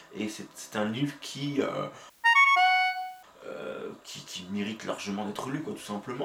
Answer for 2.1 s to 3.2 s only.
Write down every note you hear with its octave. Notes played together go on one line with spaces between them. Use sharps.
A#5
C#6
C#6
F#5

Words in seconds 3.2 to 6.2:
euh, qui, mérite largement d'être lu, quoi, tout simplement.